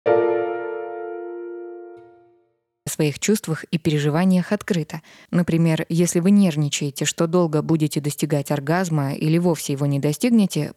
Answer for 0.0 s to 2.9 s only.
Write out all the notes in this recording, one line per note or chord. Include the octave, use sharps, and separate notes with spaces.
F4 A4 A#4 D5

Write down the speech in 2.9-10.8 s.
своих чувствах и переживаниях открыто. Например, если вы нервничаете, что долго будете достигать оргазма или вовсе его не достигнете,